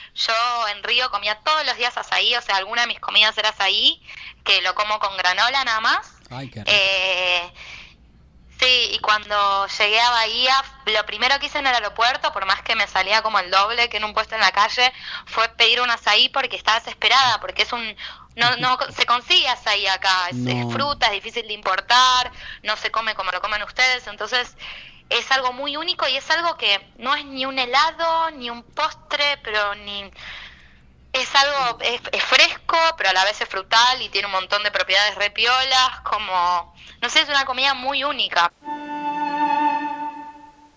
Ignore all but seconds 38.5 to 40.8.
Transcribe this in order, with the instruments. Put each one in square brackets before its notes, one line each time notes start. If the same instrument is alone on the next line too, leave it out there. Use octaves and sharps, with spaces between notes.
[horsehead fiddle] D4 A5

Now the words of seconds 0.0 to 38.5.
Yo en Río comía todos los días azaí, o sea, alguna de mis comidas era azaí, que lo como con granola nada más. Ay, qué rico. Eh, sí, y cuando llegué a Bahía, lo primero que hice en el aeropuerto, por más que me salía como el doble que en un puesto en la calle, fue pedir un azaí porque estaba desesperada, porque es un... No, no se consigue azaí acá, es, es fruta, es difícil de importar, no se come como lo comen ustedes, entonces es algo muy único y es algo que no es ni un helado, ni un postre, pero ni... Es algo, es, es fresco, pero a la vez es frutal y tiene un montón de propiedades repiolas, como, no sé, es una comida muy única.